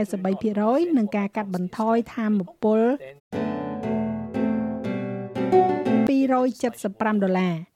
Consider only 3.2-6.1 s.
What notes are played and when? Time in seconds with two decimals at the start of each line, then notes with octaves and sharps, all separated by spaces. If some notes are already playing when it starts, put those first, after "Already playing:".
3.32 F#2 D3 A3 B3
3.83 E2 B2 A3
4.34 E2 B2 A3 C4
4.84 B2 G3
5.35 B2 G3 C4
5.52 F#4
5.69 D4
5.85 B2 A3 C4